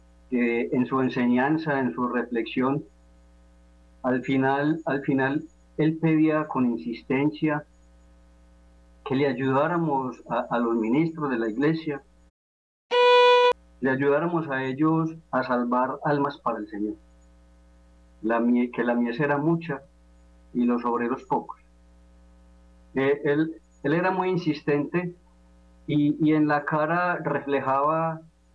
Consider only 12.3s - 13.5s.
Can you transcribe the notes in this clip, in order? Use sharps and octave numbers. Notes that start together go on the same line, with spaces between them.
B4